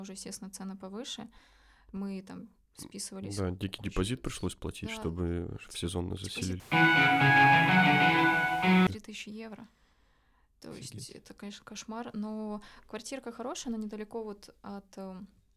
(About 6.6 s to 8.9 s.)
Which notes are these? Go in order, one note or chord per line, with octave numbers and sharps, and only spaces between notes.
E3 F#5
C#3
C#3 G#5
C#3
E3
F#3 F#5
D3
E3
F#5
F#3